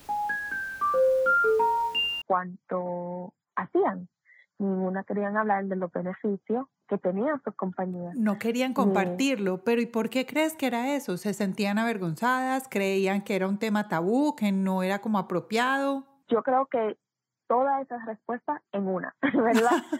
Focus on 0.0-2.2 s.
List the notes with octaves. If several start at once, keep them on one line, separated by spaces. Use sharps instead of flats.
G#5
G#6
G6
D6
C5
F6
A4
A#5
F7